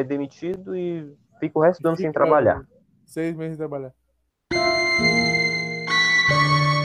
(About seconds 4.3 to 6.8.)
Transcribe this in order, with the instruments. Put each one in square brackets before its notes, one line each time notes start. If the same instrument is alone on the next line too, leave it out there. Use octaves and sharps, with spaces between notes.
[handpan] F4 E5 [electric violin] C7
[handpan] E3 A#3 G#4
[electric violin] C#6 B6
[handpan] D3 D5 [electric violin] C#6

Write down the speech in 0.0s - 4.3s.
demitido e fica o resto do ano sem trabalhar. Seis meses sem trabalhar.